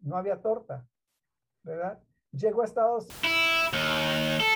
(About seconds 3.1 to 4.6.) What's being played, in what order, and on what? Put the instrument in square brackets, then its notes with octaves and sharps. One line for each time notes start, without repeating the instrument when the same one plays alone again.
[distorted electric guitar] E4
D#2
A4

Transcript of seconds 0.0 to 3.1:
no había torta, ¿verdad? Llego a Estados